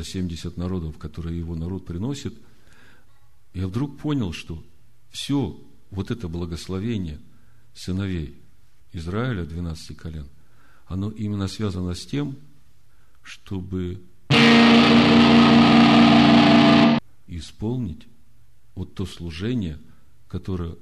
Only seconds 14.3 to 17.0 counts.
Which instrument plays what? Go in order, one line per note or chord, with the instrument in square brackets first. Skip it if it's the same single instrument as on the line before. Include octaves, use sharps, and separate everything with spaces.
[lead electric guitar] D3 A#3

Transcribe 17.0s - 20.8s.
исполнить вот то служение, которое